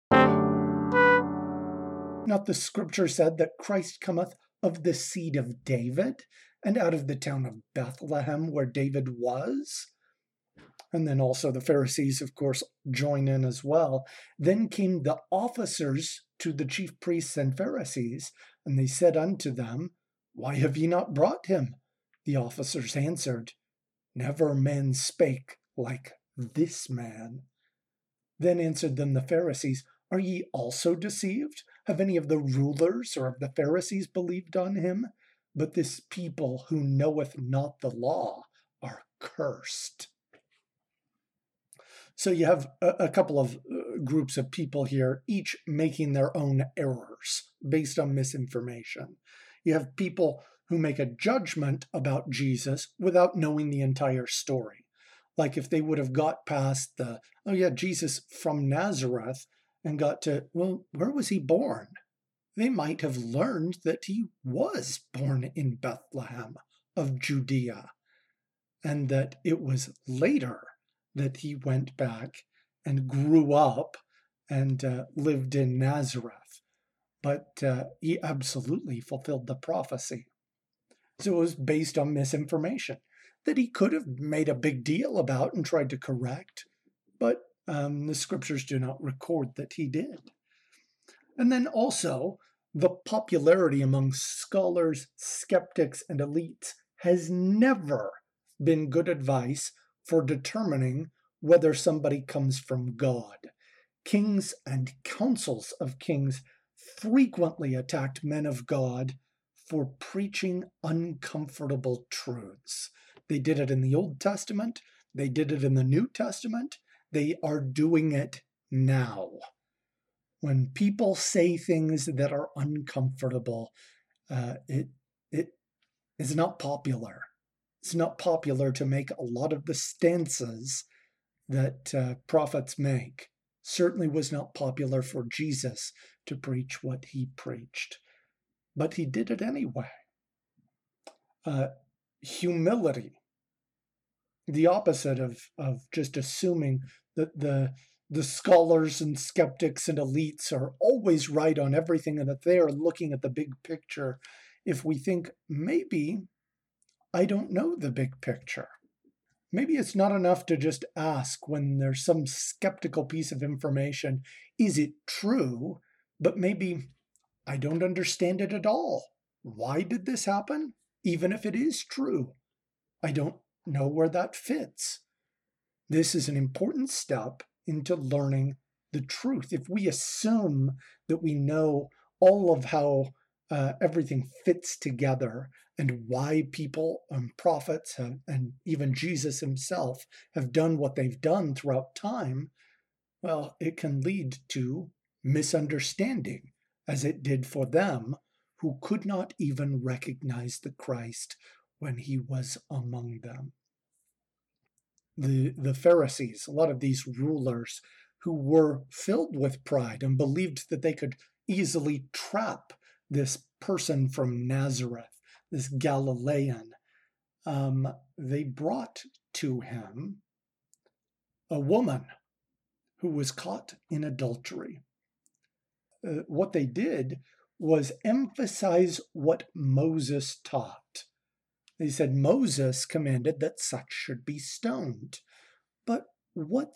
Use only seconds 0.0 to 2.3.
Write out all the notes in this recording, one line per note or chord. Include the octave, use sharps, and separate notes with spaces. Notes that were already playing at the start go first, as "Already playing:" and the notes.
F#2 D3 A3 C4 D4 G4
B4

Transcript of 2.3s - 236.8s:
not the scripture said that Christ cometh of the seed of David, and out of the town of Bethlehem where David was? And then also the Pharisees, of course, join in as well. Then came the officers to the chief priests and Pharisees, and they said unto them, Why have ye not brought him? The officers answered, Never man spake like this man. Then answered them the Pharisees, Are ye also deceived? Have any of the rulers or of the Pharisees believed on him? But this people who knoweth not the law are cursed. So you have a, a couple of uh, groups of people here, each making their own errors based on misinformation. You have people who make a judgment about Jesus without knowing the entire story. Like if they would have got past the, oh yeah, Jesus from Nazareth and got to, well, where was he born? They might have learned that he was born in Bethlehem of Judea and that it was later that he went back and grew up and uh, lived in Nazareth. But uh, he absolutely fulfilled the prophecy. So it was based on misinformation that he could have made a big deal about and tried to correct, but um, the scriptures do not record that he did. And then also, the popularity among scholars, skeptics, and elites has never been good advice for determining whether somebody comes from God. Kings and councils of kings frequently attacked men of God for preaching uncomfortable truths. They did it in the Old Testament, they did it in the New Testament, they are doing it now. When people say things that are uncomfortable, uh, it it is not popular. It's not popular to make a lot of the stances that uh, prophets make. Certainly was not popular for Jesus to preach what he preached but he did it anyway. Uh, humility, the opposite of, of just assuming that the the scholars and skeptics and elites are always right on everything and that they are looking at the big picture. If we think maybe I don't know the big picture. Maybe it's not enough to just ask when there's some skeptical piece of information, is it true? But maybe I don't understand it at all. Why did this happen? Even if it is true, I don't know where that fits. This is an important step into learning the truth. If we assume that we know all of how uh, everything fits together and why people and prophets and even Jesus himself have done what they've done throughout time, well, it can lead to misunderstanding, as it did for them who could not even recognize the Christ when he was among them. The, the Pharisees, a lot of these rulers who were filled with pride and believed that they could easily trap this person from Nazareth, this Galilean, um, they brought to him a woman who was caught in adultery. Uh, what they did was emphasize what Moses taught. They said Moses commanded that such should be stoned. But what